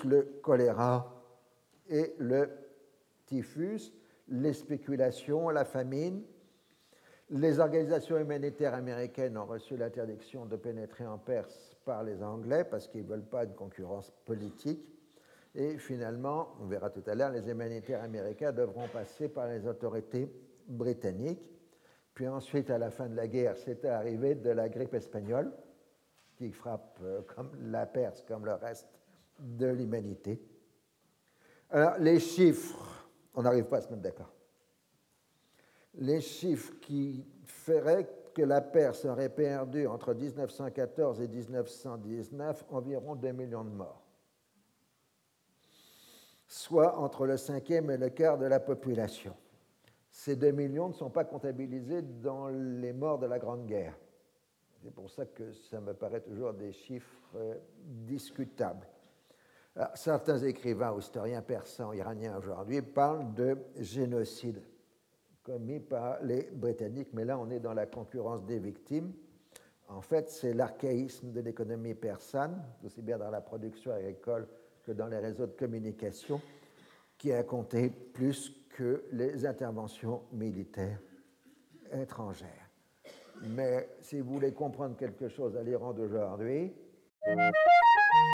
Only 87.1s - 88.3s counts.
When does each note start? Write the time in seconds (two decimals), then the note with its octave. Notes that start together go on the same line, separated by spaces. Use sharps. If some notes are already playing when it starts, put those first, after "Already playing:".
87.24 G#2 F3 D#5
87.38 F5
87.52 D#5
87.67 F5
87.82 A#5
87.97 G#5
88.11 D#3 A#5